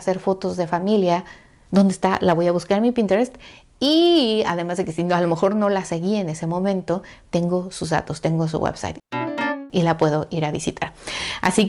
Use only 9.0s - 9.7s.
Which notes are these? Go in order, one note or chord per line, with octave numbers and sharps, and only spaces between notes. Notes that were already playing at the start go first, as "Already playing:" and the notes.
B2 D4
E4
D4
A#3 C#4 D4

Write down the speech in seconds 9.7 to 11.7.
y la puedo ir a visitar. Así